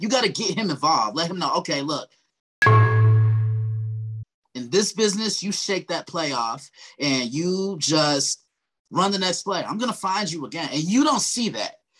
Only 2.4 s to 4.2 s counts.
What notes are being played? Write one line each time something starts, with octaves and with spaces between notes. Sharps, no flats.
A2 G#6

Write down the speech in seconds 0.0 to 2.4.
You got to get him involved. Let him know, okay, look,